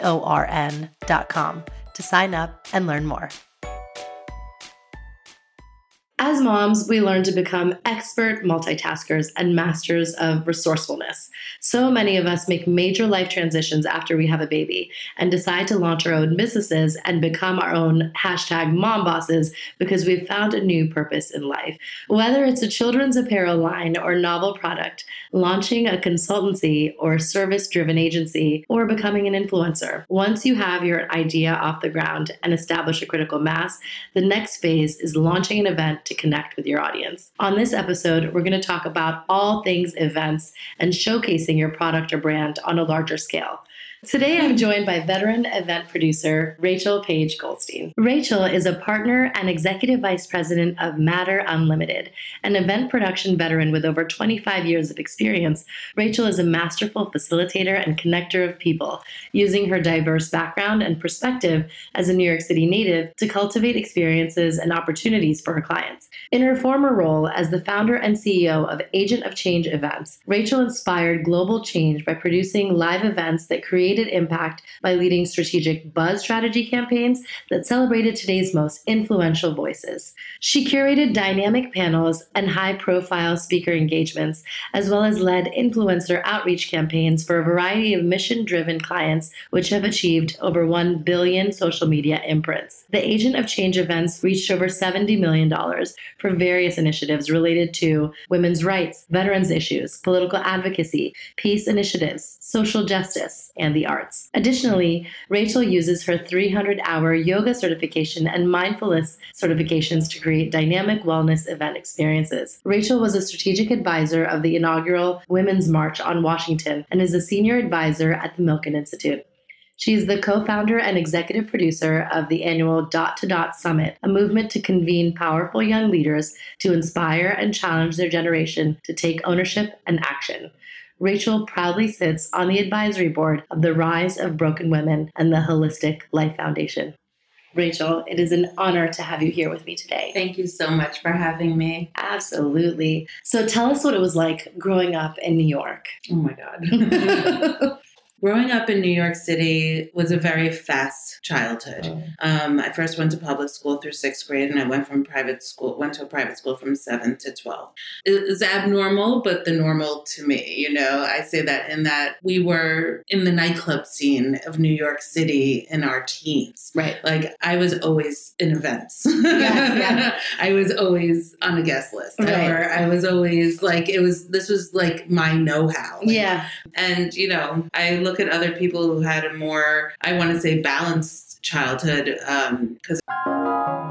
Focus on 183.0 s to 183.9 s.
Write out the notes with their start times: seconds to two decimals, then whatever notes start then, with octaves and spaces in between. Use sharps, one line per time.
183.08 F#5 G5 C6 F6 G#6
183.26 C#4 F4 A#4 D#5 F5
183.45 F5 G#5 B5 D#6
183.67 D#3 C#5